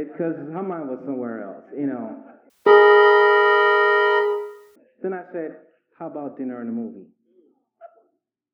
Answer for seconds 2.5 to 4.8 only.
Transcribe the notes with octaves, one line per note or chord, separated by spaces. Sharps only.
G#4 A#4 D#5 B5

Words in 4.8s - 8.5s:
Then I said, How about dinner and a movie?